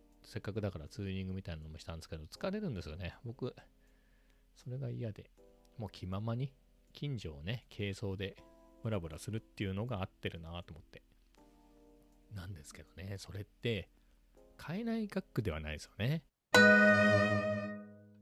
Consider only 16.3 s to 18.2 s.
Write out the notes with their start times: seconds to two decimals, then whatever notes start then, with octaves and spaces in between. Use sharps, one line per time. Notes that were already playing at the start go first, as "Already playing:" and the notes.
16.54 G#2 B4 D#5